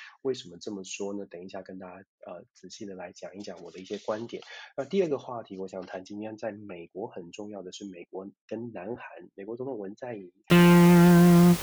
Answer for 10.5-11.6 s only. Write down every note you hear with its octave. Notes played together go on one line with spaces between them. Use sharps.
F3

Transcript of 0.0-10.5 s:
为什么这么说呢？等一下跟大家呃仔细的来讲一讲我的一些观点。那第二个话题，我想谈今天在美国很重要的是美国跟南韩，美国总统文在寅